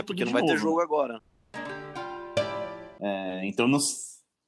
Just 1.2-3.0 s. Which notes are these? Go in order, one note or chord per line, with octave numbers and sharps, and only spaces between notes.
G#3 A#3 D4
D3 G4
G3 F4 G5
F3 E4 G4 D5